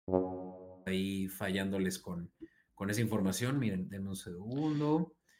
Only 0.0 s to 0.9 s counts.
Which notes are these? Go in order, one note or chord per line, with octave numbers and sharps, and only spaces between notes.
F#2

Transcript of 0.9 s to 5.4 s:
ahí fallándoles con, con esa información. Miren, denme un segundo.